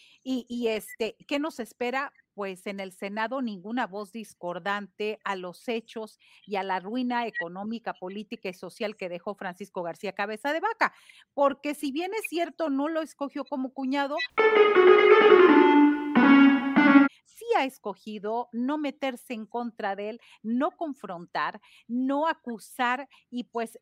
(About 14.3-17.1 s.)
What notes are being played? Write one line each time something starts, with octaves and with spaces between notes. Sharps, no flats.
A4
G#4
F#4
G#4
G#4
A4
G#4
F#4
F4
D4
B3
C#4
D4
C#4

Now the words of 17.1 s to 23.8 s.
sí ha escogido no meterse en contra de él, no confrontar, no acusar y pues